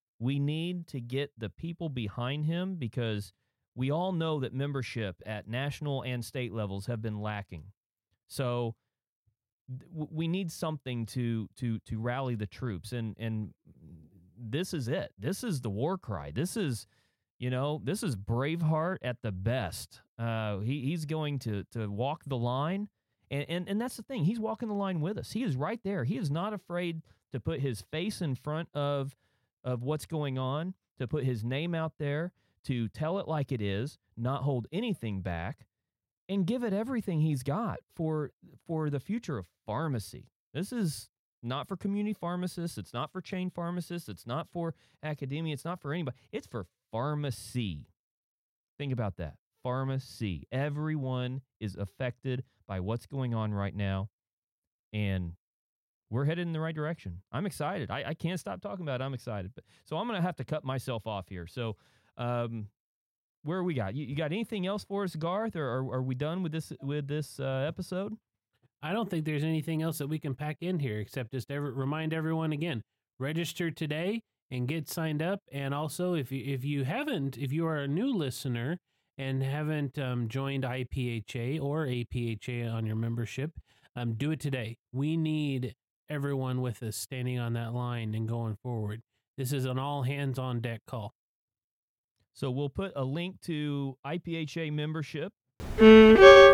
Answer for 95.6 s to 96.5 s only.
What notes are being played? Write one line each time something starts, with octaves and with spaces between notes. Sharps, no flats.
A3
G4 C#5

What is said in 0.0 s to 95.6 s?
We need to get the people behind him because we all know that membership at national and state levels have been lacking. So we need something to to to rally the troops and and this is it. This is the war cry. This is you know, this is Braveheart at the best. Uh, he, he's going to to walk the line, and, and and that's the thing. He's walking the line with us. He is right there. He is not afraid to put his face in front of of what's going on, to put his name out there, to tell it like it is, not hold anything back, and give it everything he's got for for the future of pharmacy. This is not for community pharmacists. It's not for chain pharmacists. It's not for academia. It's not for anybody. It's for pharmacy. Think about that. Pharmacy. Everyone is affected by what's going on right now. And we're headed in the right direction. I'm excited. I, I can't stop talking about it. I'm excited. But so I'm gonna have to cut myself off here. So um where we got? You, you got anything else for us, Garth, or are, are we done with this with this uh, episode? I don't think there's anything else that we can pack in here except just ever remind everyone again register today and get signed up. And also, if you if you haven't, if you are a new listener and haven't um, joined IPHA or APHA on your membership, um, do it today. We need everyone with us standing on that line and going forward. This is an all hands on deck call. So we'll put a link to IPHA membership.